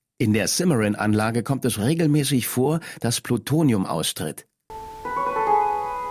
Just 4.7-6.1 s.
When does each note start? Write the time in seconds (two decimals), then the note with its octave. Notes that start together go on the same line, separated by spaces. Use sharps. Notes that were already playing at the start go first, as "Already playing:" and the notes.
Already playing: A4
5.05 B4
5.16 C#5
5.26 B4
5.36 A4
5.47 G#4